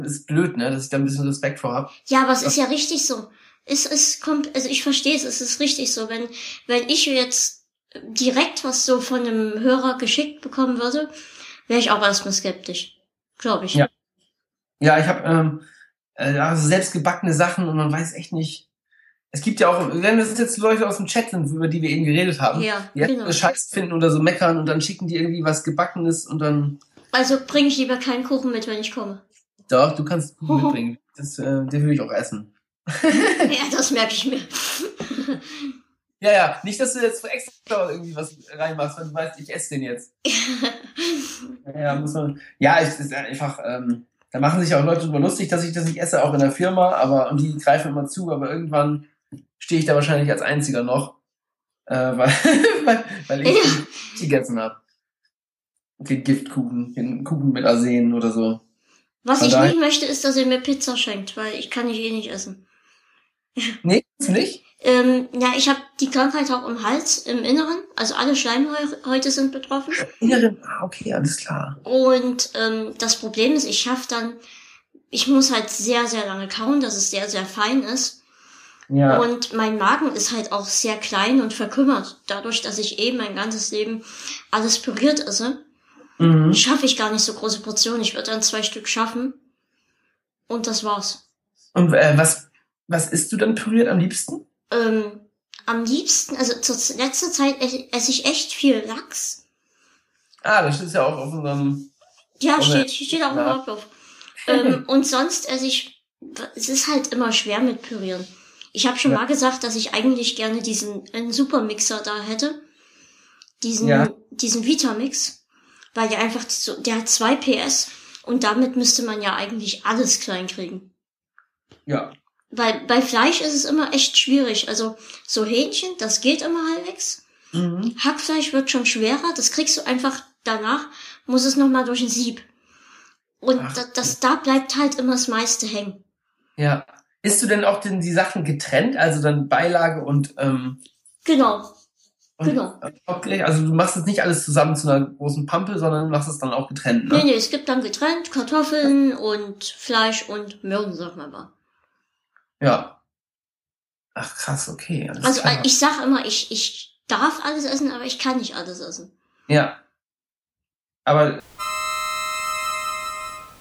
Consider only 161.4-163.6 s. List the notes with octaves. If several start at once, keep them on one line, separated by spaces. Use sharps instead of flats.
D#5 C6 E6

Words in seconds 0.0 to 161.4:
ist blöd, ne, dass ich da ein bisschen Respekt vor habe. Ja, aber es ist ja richtig so. Es, es kommt, also ich verstehe es, es ist richtig so. Wenn, wenn ich jetzt direkt was so von einem Hörer geschickt bekommen würde, wäre ich auch erstmal skeptisch. Glaube ich. Ja. Ja, ich habe ähm, äh, also selbstgebackene Sachen und man weiß echt nicht. Es gibt ja auch, wenn das jetzt Leute aus dem Chat sind, über die wir eben geredet haben, Ja, die genau. genau. Scheiß finden oder so meckern und dann schicken die irgendwie was Gebackenes und dann, Also bringe ich lieber keinen Kuchen mit, wenn ich komme. doch, du kannst Kuchen mitbringen. Das, äh, den will ich auch essen. ja, das merke ich mir. Ja, ja, nicht, dass du jetzt extra irgendwie was reinmachst, wenn du weißt, ich esse den jetzt. Ja, muss man, ja, es ist einfach, ähm, da machen sich auch Leute drüber lustig, dass ich das nicht esse, auch in der Firma, aber, und die greifen immer zu, aber irgendwann stehe ich da wahrscheinlich als einziger noch, äh, weil, weil, weil ich Ja. die gegessen habe. Den Giftkuchen, den Kuchen mit Arsen oder so. Was Von ich daher- nicht möchte, ist, dass ihr mir Pizza schenkt, weil ich kann ich eh nicht essen. Nee, nicht? Ähm, ja, ich habe die Krankheit auch im Hals, im Inneren. Also alle Schleimhäute sind betroffen. Inneren, ah, okay, alles klar. Und ähm, das Problem ist, ich schaffe dann, ich muss halt sehr, sehr lange kauen, dass es sehr, sehr fein ist. Ja, Und mein Magen ist halt auch sehr klein und verkümmert. Dadurch, dass ich eben mein ganzes Leben alles püriert esse, mhm. schaffe ich gar nicht so große Portionen. Ich würde dann zwei Stück schaffen. Und das war's. Und äh, was, was isst du dann püriert am liebsten? Ähm, am liebsten, also zur letzter Zeit esse ich echt viel Lachs. Ah, das ist ja auch auf unserem, Ja, steht, steht auch im. Wortlauf. ähm, und sonst esse ich, es ist halt immer schwer mit Pürieren. Ich habe schon Ja. mal gesagt, dass ich eigentlich gerne diesen einen Supermixer da hätte. Diesen, Ja. diesen Vitamix. Weil der einfach so, der hat zwei PS und damit müsste man ja eigentlich alles klein kriegen. ja, Weil bei Fleisch ist es immer echt schwierig. Also so Hähnchen, das geht immer halbwegs. mhm. Hackfleisch wird schon schwerer, das kriegst du einfach danach, muss es nochmal durch ein Sieb. Und Ach, das, das, da bleibt halt immer das meiste hängen. Ja. Isst du denn auch denn die Sachen getrennt, also dann Beilage und, ähm, Genau. und Genau. Okay, also du machst jetzt nicht alles zusammen zu einer großen Pampe, sondern du machst es dann auch getrennt, Nee, ne? nee, es gibt dann getrennt Kartoffeln und Fleisch und Möhren, sag mal mal. Ja. Ach krass, okay. Also klar. äh, ich sag immer, ich, ich darf alles essen, aber ich kann nicht alles essen. ja. Aber,